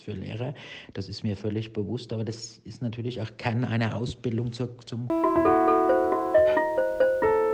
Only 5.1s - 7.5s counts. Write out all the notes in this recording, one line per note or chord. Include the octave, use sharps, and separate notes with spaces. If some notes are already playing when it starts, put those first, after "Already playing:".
Already playing: E4
F#4
E4
F#4 A4
A4
C5
F#4
D#5
E4
C5
C5
E4 A4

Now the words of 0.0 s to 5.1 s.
für Lehrer. Das ist mir völlig bewusst, aber das ist natürlich auch Kern einer Ausbildung zur, zum